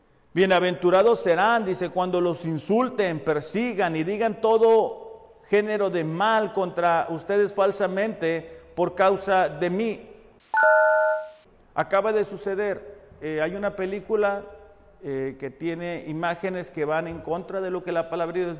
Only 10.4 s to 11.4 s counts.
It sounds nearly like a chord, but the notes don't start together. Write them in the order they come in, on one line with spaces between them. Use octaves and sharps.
A5 F#6 F6 D#5